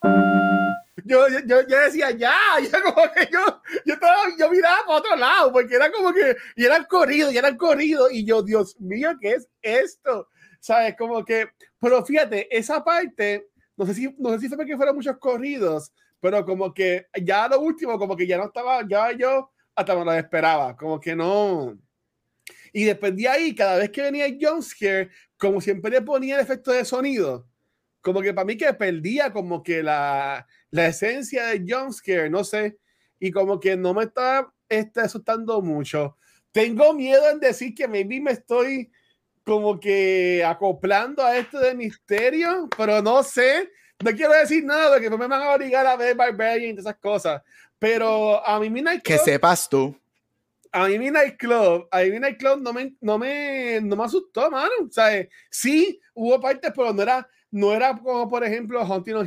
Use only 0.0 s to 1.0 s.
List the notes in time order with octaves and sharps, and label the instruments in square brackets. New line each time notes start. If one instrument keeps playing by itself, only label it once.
[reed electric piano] F#3 G3 D4 [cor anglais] F5